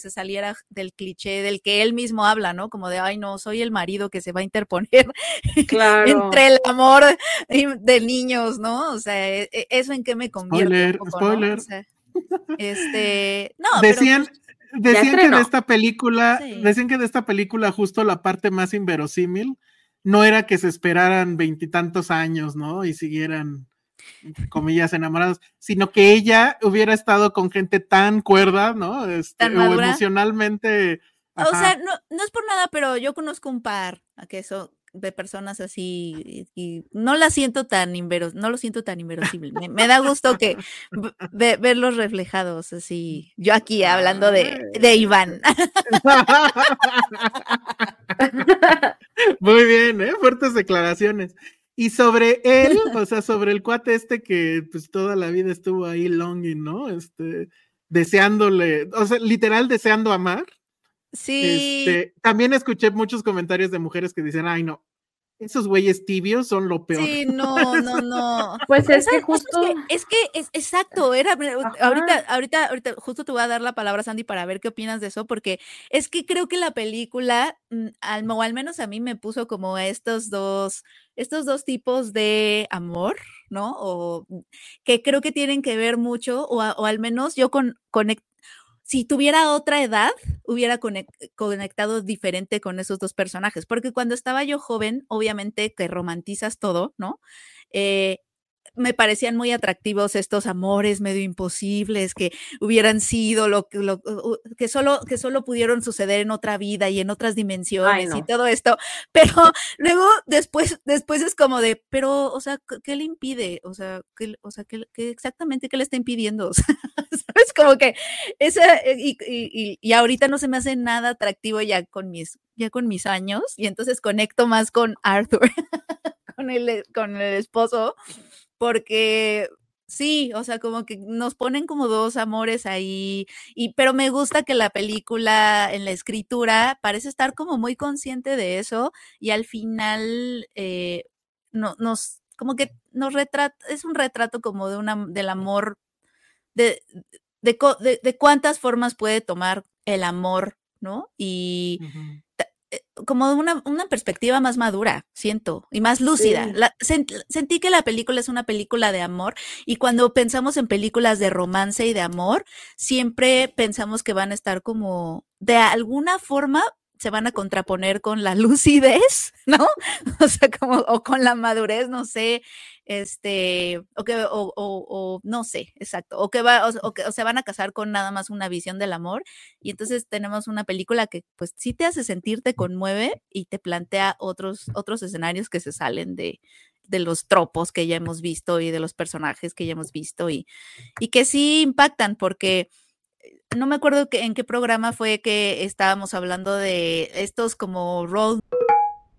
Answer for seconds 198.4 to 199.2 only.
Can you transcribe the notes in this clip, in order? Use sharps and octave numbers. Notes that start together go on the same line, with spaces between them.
B4
A#4
G#5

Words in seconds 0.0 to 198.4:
se saliera del cliché del que él mismo habla, ¿no? Como de ay no, soy el marido que se va a interponer entre el amor de niños, ¿no? O sea, e, e, eso en qué me convierte. Spoiler, spoiler. este, no, decían, pues decían que de esta película, decían que de esta película justo la parte más inverosímil no era que se esperaran veintitantos años, ¿no? Y siguieran, comillas, enamorados, sino que ella hubiera estado con gente tan cuerda, ¿no? Este, o emocionalmente. O sea, no, no es por nada, pero yo conozco un par a que eso de personas así y, no la siento tan inveros, no lo siento tan inverosímil. Me, da gusto que verlos reflejados así. Yo aquí hablando de, de Iván. Muy bien, ¿eh? fuertes declaraciones. Y sobre él, o sea, sobre el cuate este que pues toda la vida estuvo ahí longing, ¿no? Este, deseándole, o sea, literal deseando amar. Sí. Este, también escuché muchos comentarios de mujeres que dicen, ay no, esos güeyes tibios son lo peor. Sí, no, no, no. pues es que justo. Es que, es exacto, era ahorita, ahorita, ahorita, justo te voy a dar la palabra, Sandy, para ver qué opinas de eso, porque es que creo que la película, mm, al, o al menos a mí me puso como estos dos, estos dos tipos de amor, ¿no? O que creo que tienen que ver mucho, o, o al menos yo con, conecto si tuviera otra edad, hubiera conectado diferente con esos dos personajes, porque cuando estaba yo joven, obviamente que romantizas todo, ¿no? Eh, me parecían muy atractivos estos amores medio imposibles que hubieran sido lo, lo que solo que solo pudieron suceder en otra vida y en otras dimensiones y todo esto, pero luego después después es como de, pero o sea, ¿qué le impide? O sea, ¿qué, o sea, ¿qué, exactamente qué le está impidiendo? ¿Sabes? Como que esa eh, y, y, y ahorita no se me hace nada atractivo ya con mis ya con mis años y entonces conecto más con Arthur, con el con el esposo porque sí, o sea, como que nos ponen como dos amores ahí, y pero me gusta que la película en la escritura parece estar como muy consciente de eso y al final eh, no, nos, como que nos retrata, es un retrato como de una, del amor, de, de, cuántas formas puede tomar el amor, ¿no? Y como una, una, perspectiva más madura, siento, y más lúcida. sentí que la película es una película de amor y cuando pensamos en películas de romance y de amor, siempre pensamos que van a estar como de alguna forma se van a contraponer con la lucidez, ¿no? O sea, como, o con la madurez, no sé, este, o que, o, o, no sé, exacto, o que va, o, que se van a casar con nada más una visión del amor, y entonces tenemos una película que pues sí te hace sentir, te conmueve y te plantea otros, otros escenarios que se salen de, de los tropos que ya hemos visto y de los personajes que ya hemos visto y, y que sí impactan porque no me acuerdo que, en qué programa fue que estábamos hablando de estos como role